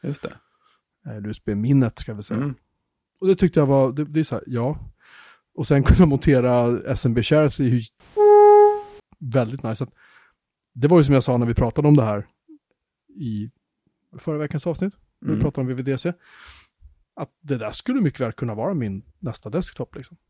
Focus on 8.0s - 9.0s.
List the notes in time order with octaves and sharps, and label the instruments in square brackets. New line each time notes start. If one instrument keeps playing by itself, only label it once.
[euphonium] G#4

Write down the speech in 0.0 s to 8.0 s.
Just det. Eh, USB-minnet ska vi säga. Mm. Och det tyckte jag var, det, det är så här, ja. Och sen kunna montera SMB shares är ju